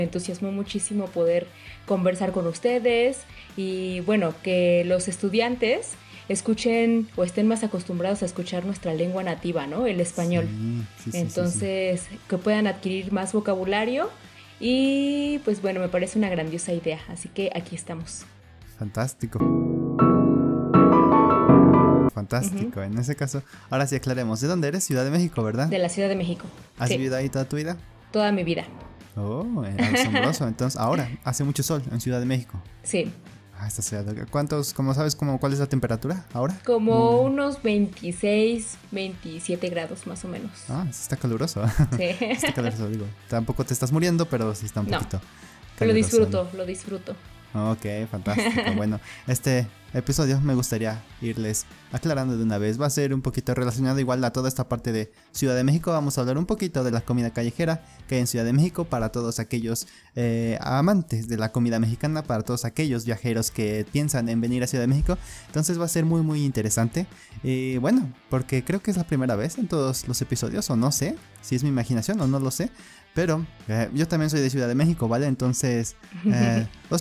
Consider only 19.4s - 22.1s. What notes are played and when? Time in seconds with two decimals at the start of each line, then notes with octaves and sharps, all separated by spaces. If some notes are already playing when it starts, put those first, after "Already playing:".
Already playing: F#1 F#2 C#3 E3 B3 C#6
19.99 F#1 F#2 C#3 E3 B3 C#6 E6
20.74 F#1 F#2 C#3 E3 B3 C#6 E6
20.92 B5 D6
21.12 A5 C#6
21.30 C#6 E6
21.48 F#1 F#2 C#3 E3 B3 B5 D6
21.73 B5 D6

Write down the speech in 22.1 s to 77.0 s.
fantástico. En ese caso, ahora sí aclaremos. ¿De dónde eres? Ciudad de México, ¿verdad? De la Ciudad de México. ¿Has Sí, vivido ahí toda tu vida? toda mi vida. Oh, asombroso. Entonces, ahora hace mucho sol en Ciudad de México. Sí. Ah, esta ciudad. ¿Cuántos, cómo sabes cuál es la temperatura ahora? Como Mm. unos 26, 27 grados más o menos. Ah, está caluroso. Sí. está caluroso, digo. Tampoco te estás muriendo, pero sí está un No. poquito. lo disfruto, lo disfruto. Ok, fantástico. bueno, este episodio me gustaría irles aclarando de una vez. Va a ser un poquito relacionado igual a toda esta parte de Ciudad de México. Vamos a hablar un poquito de la comida callejera que hay en Ciudad de México para todos aquellos eh, amantes de la comida mexicana, para todos aquellos viajeros que piensan en venir a Ciudad de México. Entonces va a ser muy muy interesante. Y bueno, porque creo que es la primera vez en todos los episodios, o no sé si es mi imaginación o no lo sé. Pero eh, yo también soy de Ciudad de México, ¿vale? Entonces, eh, los